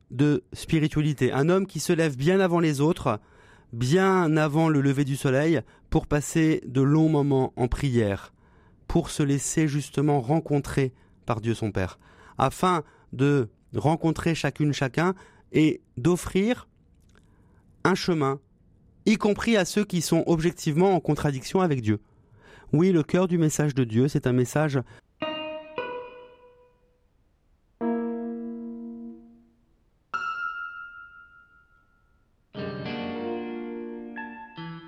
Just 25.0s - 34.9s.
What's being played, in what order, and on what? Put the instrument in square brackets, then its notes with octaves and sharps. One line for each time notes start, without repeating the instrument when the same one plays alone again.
[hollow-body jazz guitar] D#4
B4
[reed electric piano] A#3 E4
[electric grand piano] E6 F6
[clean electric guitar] C2 D3 G3 [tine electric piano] F#2 G#3
[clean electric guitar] A#3 D4 F#4
[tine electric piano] F4 A#4
A5 G#6
[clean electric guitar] E3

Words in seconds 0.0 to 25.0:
de spiritualité, un homme qui se lève bien avant les autres, bien avant le lever du soleil, pour passer de longs moments en prière, pour se laisser justement rencontrer par Dieu son Père, afin de rencontrer chacune chacun et d'offrir un chemin, y compris à ceux qui sont objectivement en contradiction avec Dieu. Oui, le cœur du message de Dieu, c'est un message